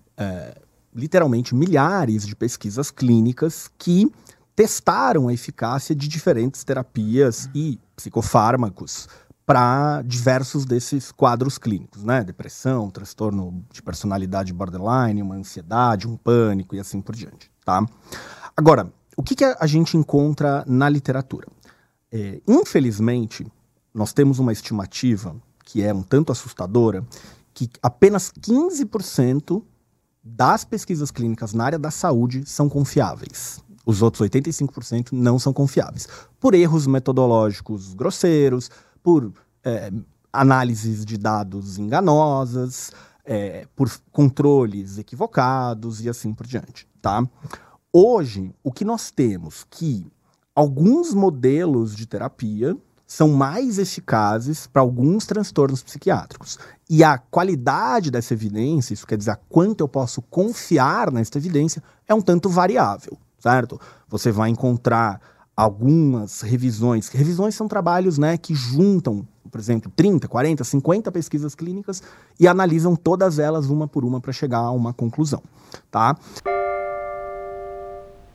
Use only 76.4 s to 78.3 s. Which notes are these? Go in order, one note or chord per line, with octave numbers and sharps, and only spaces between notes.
G4 D5 F5